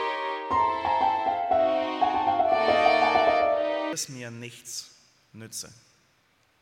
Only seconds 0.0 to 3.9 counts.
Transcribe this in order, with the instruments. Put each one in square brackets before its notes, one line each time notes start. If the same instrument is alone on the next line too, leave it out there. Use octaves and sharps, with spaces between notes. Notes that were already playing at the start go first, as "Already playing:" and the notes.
Already playing: [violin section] D#4 G4 A#4 C#5 [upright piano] A#5 C6
[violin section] E4 A4 C5 [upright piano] A#5 C6
[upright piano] G#5 A#5
G5 A5
F5 G5
[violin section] C4 D#4 F#4 [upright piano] E5 F#5
[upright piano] F#5 G#5
G5 A5
F5 G5
E5 F#5
[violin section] A#3 D#4 F#4 A4 D5 [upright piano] E5 F#5
[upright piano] D#5 F5
E5 F#5
F#5 G#5
E5 F#5
D#5 F5
D5 E5
[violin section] D#4 G4 B4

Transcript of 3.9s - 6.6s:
es mir nichts nütze.